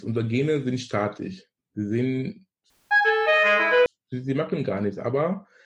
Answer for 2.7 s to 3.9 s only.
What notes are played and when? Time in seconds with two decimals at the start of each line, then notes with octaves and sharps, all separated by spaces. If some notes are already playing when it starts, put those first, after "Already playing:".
2.91 G#5
3.05 A4
3.27 D#5
3.44 G#3
3.59 E4
3.71 B4